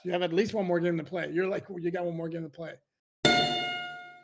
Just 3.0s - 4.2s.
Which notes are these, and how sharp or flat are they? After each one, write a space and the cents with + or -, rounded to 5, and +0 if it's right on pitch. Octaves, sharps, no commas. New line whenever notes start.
F5 +40